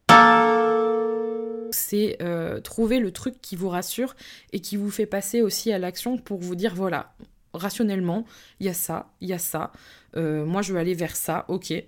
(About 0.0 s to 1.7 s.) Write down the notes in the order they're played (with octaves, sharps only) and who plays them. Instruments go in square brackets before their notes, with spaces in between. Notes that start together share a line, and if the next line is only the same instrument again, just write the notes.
[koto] A#3 A4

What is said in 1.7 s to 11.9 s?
c'est trouver le truc qui vous rassure et qui vous fait passer aussi à l'action pour vous dire voilà, rationnellement, il y a ça, il y a ça, euh, moi je veux aller vers ça, ok,